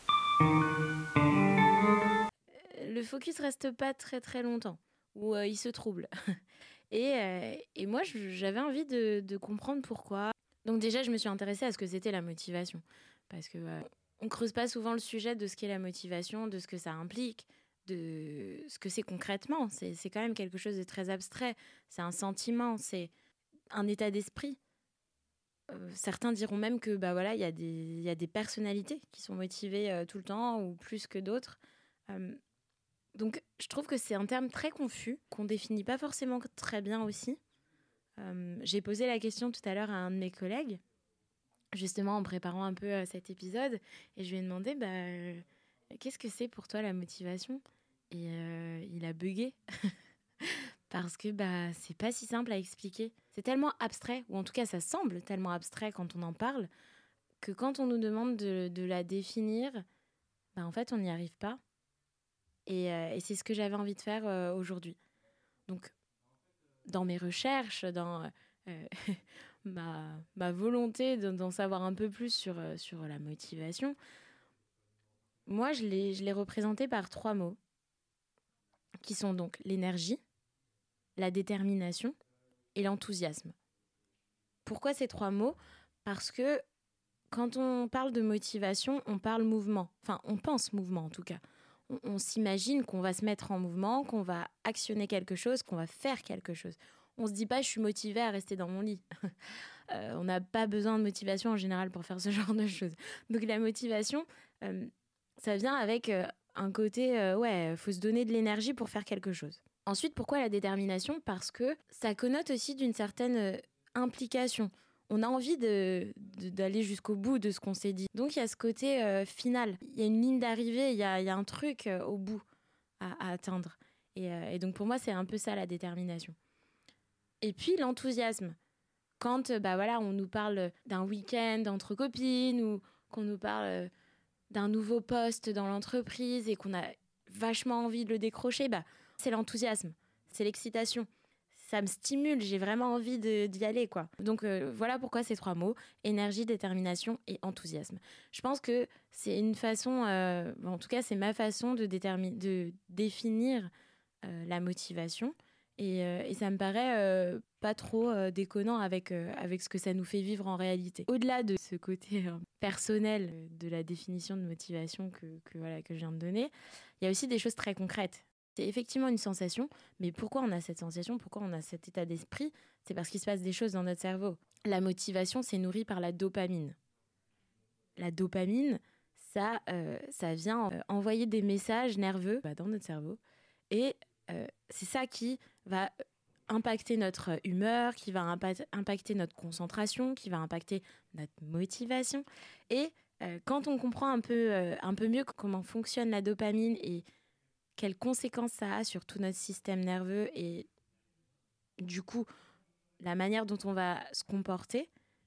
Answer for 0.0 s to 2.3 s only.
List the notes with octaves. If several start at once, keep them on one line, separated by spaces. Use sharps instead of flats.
D6
D#3
F#6
D3
G3
A4
G#3
A4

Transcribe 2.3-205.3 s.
le focus reste pas très très longtemps, ou il se trouble. et, et, moi, j'avais envie de, comprendre pourquoi. Donc déjà, je me suis intéressée à ce que c'était la motivation. Parce que on creuse pas souvent le sujet de ce qu'est la motivation, de ce que ça implique, de ce que c'est concrètement. C'est quand même quelque chose de très abstrait. C'est un sentiment, c'est un état d'esprit. Euh, certains diront même que bah voilà, il y, a des, y a des personnalités qui sont motivées euh, tout le temps ou plus que d'autres. Euh, donc je trouve que c'est un terme très confus qu'on définit pas forcément très bien aussi. J'ai posé la question tout à l'heure à un de mes collègues justement en préparant un peu euh, cet épisode et je lui ai demandé bah, euh, qu'est-ce que c'est pour toi la motivation? Et euh, il a bugué. Parce que bah c'est pas si simple à expliquer. C'est tellement abstrait ou en tout cas ça semble tellement abstrait quand on en parle que quand on nous demande de, de la définir bah en fait on n'y arrive pas. Et, et c'est ce que j'avais envie de faire aujourd'hui. Donc dans mes recherches dans ma, volonté d'en savoir un peu plus sur, euh, sur la motivation, moi, je l'ai représenté par trois mots, qui sont donc l'énergie, la détermination et l'enthousiasme. Pourquoi ces trois mots? Parce que quand on parle de motivation, on parle mouvement. Enfin, on pense mouvement en tout cas. on s'imagine qu'on va se mettre en mouvement, qu'on va actionner quelque chose, qu'on va faire quelque chose on se dit pas je suis motivé à rester dans mon lit. Euh, on n'a pas besoin de motivation en général pour faire ce genre de choses. Donc la motivation, euh, ça vient avec euh, un côté ouais, faut se donner de l'énergie pour faire quelque chose. Ensuite, pourquoi la détermination? Parce que ça connote aussi d'une certaine implication. On a envie d'aller jusqu'au bout de ce qu'on s'est dit. Donc il y a ce côté final. Il y a une ligne d'arrivée, il y a, un truc au bout à, atteindre. et donc pour moi, c'est un peu ça la détermination. Et puis l'enthousiasme. Quand euh, bah voilà, on nous parle d'un week-end entre copines ou qu'on nous parle euh, d'un nouveau poste dans l'entreprise et qu'on a vachement envie de le décrocher, bah, c'est l'enthousiasme, c'est l'excitation. Ça me stimule, j'ai vraiment envie d'y aller. quoi. Donc euh, voilà pourquoi ces trois mots, énergie, détermination et enthousiasme. Je pense que c'est une façon, en tout cas c'est ma façon de, de définir la motivation. Euh, et, ça me paraît euh, pas trop euh, déconnant avec, avec ce que ça nous fait vivre en réalité. Au-delà de ce côté personnel de la définition de motivation que, que, voilà, que je viens de donner, il y a aussi des choses très concrètes. C'est effectivement une sensation, mais pourquoi on a cette sensation? Pourquoi on a cet état d'esprit? C'est parce qu'il se passe des choses dans notre cerveau. La motivation, c'est nourri par la dopamine. La dopamine, ça, ça vient envoyer des messages nerveux bah, dans notre cerveau. Et c'est ça qui va impacter notre humeur, qui va impacter notre concentration, qui va impacter notre motivation. Et quand on comprend un peu, un peu mieux comment fonctionne la dopamine et quelles conséquences ça a sur tout notre système nerveux et du coup la manière dont on va se comporter,